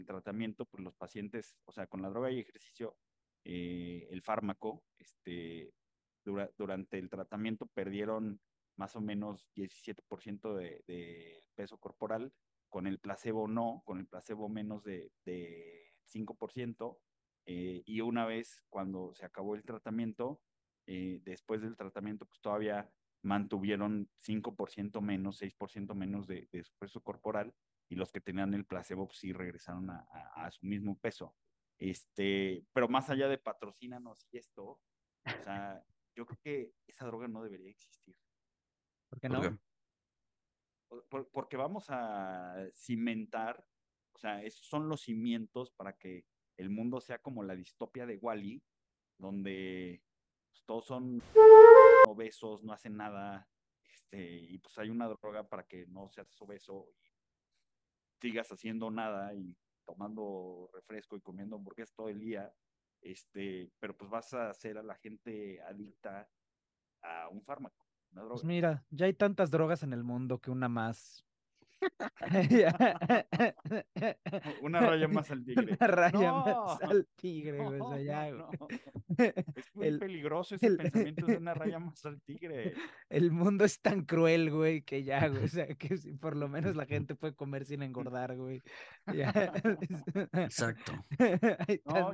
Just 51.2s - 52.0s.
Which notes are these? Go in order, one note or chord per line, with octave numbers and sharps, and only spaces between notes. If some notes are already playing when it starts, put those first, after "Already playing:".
A4
A4
A#4
C5